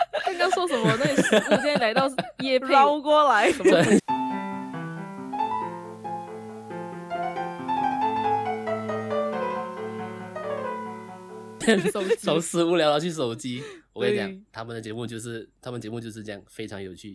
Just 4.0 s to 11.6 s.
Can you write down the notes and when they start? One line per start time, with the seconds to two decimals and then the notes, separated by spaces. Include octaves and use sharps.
4.08 C3 A5
4.30 G3
4.52 C3
4.73 E3
4.96 G3
5.17 C3
5.33 G#5
5.39 A2 A5
5.51 B5
5.61 F3 A#5
5.83 A2
6.04 F3 G#5
6.27 A2
6.49 A2
6.70 F3
6.92 F3
7.10 F3 F5
7.23 F#5
7.36 F3 G5
7.59 C3
7.68 A5
7.77 G#5
7.80 C3 G5
7.91 G#5
8.01 A2 A5
8.16 A5
8.24 A2 G#5
8.45 A2 F#5
8.67 A2 E5
8.89 A2 D#5
9.10 A2 D5
9.32 F#3 C5
9.42 B4
9.50 C5
9.55 F#3
9.77 A2
9.99 F#3
10.20 F#3
10.35 D#5
10.43 A2 D5
10.50 C#5
10.57 C5
10.63 A2 B4
10.85 F#3
11.08 F#3
11.29 A2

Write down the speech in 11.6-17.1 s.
手机？从食物聊到去手机。我跟你讲，他们的节目就是他们节目就是这样，非常有趣。